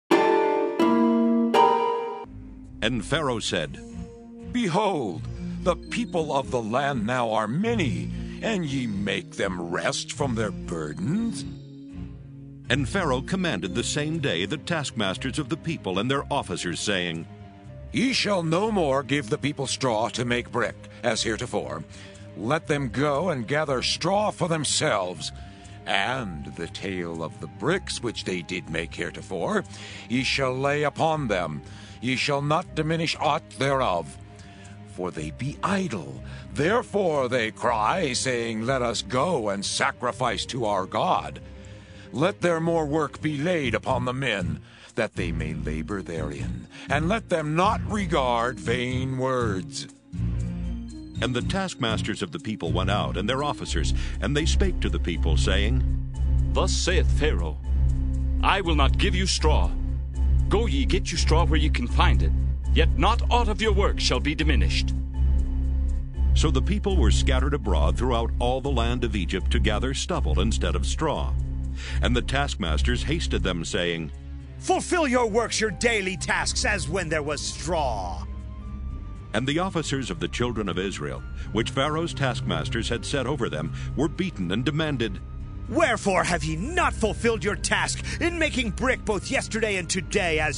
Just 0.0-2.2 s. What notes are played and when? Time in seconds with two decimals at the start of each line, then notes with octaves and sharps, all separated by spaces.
0.11 D4 D#4 F4 G4 A4
0.79 A#3 E4
1.54 G#4 A#4 G5 A#5 B5